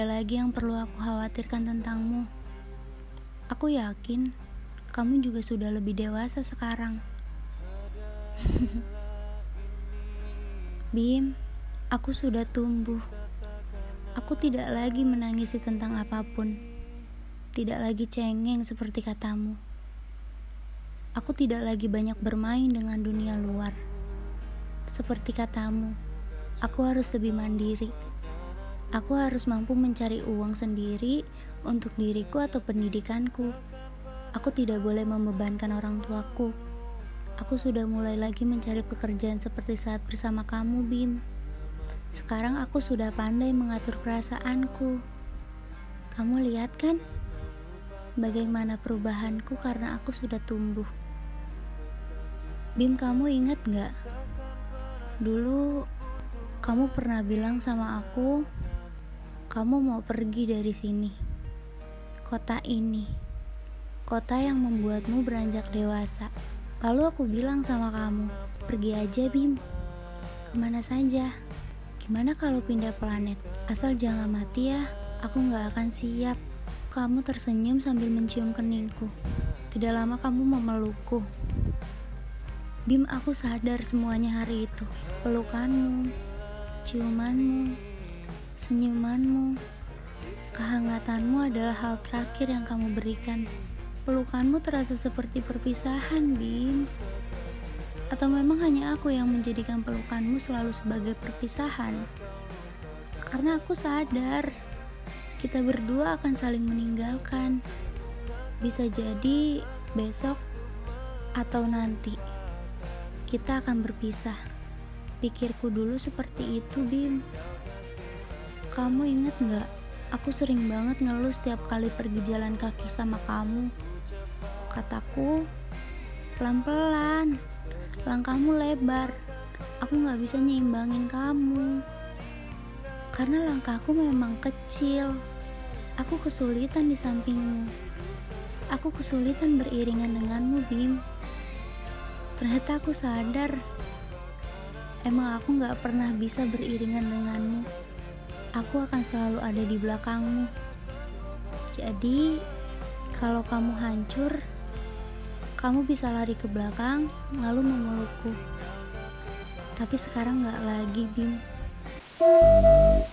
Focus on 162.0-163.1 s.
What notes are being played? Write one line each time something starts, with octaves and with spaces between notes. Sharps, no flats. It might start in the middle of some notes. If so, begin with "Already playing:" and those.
F4 E5
G1
E5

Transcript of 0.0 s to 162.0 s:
lagi yang perlu aku khawatirkan tentangmu. Aku yakin kamu juga sudah lebih dewasa sekarang Bim, Aku sudah tumbuh. Aku tidak lagi menangisi tentang apa pun. Tidak lagi cengeng seperti katamu. Aku tidak lagi banyak bermain dengan dunia luar. Seperti katamu, aku harus lebih mandiri. Aku harus mampu mencari uang sendiri untuk diriku atau pendidikanku. Aku tidak boleh membebankan orang tuaku. Aku sudah mulai lagi mencari pekerjaan seperti saat bersama kamu, Bim. Sekarang aku sudah pandai mengatur perasaanku. Kamu lihat kan? Bagaimana perubahanku karena aku sudah tumbuh. Bim, kamu ingat gak? Dulu kamu pernah bilang sama aku, kamu mau pergi dari sini. Kota ini, kota yang membuatmu beranjak dewasa. Lalu aku bilang sama kamu, pergi aja Bim. Ke mana saja? Gimana kalau pindah planet? Asal jangan mati ya, aku gak akan siap. Kamu tersenyum sambil mencium keningku. Tidak lama kamu memelukku. Bim, aku sadar semuanya hari itu. Pelukanmu, ciumanmu, senyumanmu, kehangatanmu adalah hal terakhir yang kamu berikan. Pelukanmu terasa seperti perpisahan, Bim. Atau memang hanya aku yang menjadikan pelukanmu selalu sebagai perpisahan? Karena aku sadar kita berdua akan saling meninggalkan. Bisa jadi besok atau nanti kita akan berpisah. Pikirku dulu seperti itu, Bim. Kamu inget gak? Aku sering banget ngeluh setiap kali pergi jalan kaki sama kamu. Kataku, pelan-pelan, langkahmu lebar. Aku gak bisa nyimbangin kamu. Karena langkahku memang kecil. Aku kesulitan di sampingmu. Aku kesulitan beriringan denganmu, Bim. Ternyata aku sadar, emang aku gak pernah bisa beriringan denganmu. Aku akan selalu ada di belakangmu. Jadi, kalau kamu hancur, kamu bisa lari ke belakang, lalu memelukku. Tapi sekarang gak lagi, Bim.